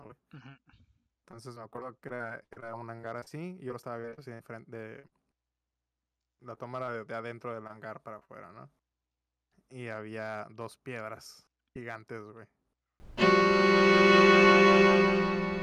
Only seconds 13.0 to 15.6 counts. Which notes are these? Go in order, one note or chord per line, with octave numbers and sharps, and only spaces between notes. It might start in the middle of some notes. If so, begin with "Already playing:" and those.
F3 G3 F#4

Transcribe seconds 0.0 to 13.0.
güey? ujú, Entonces me acuerdo que era, era un hangar así, y yo lo estaba viendo así de frente, de, la toma era de, de adentro del hangar para afuera, ¿no? Y había dos piedras gigantes, güey.